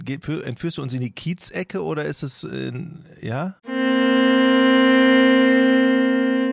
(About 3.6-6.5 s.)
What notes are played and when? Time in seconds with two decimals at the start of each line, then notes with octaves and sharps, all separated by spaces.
3.70 A#3 C4